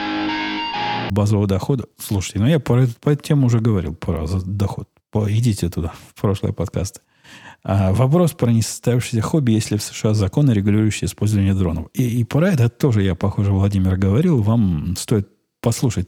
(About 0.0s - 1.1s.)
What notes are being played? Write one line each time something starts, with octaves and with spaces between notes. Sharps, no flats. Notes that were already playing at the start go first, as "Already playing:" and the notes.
Already playing: G#3 C4 D#4 G#5
A#5
A#2 F3 G#3 C4 G#5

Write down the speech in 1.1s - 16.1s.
базового дохода? Слушайте, ну я по, по этой теме уже говорил про доход. По, идите туда, в прошлые подкасты. А вопрос про несостоявшееся хобби, если в США законы, регулирующие использование дронов. И, и про это тоже я, похоже, Владимир говорил. Вам стоит послушать